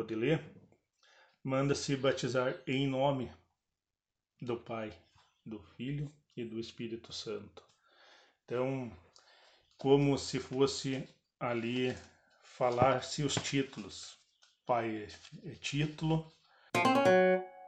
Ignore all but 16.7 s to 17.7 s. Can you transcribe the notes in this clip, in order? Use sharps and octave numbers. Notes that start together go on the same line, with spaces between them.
F3
C4
C#4
F#3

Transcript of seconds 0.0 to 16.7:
de ler, manda-se batizar em nome do Pai, do Filho e do Espírito Santo. Então, como se fosse ali falar-se os títulos. Pai é, título,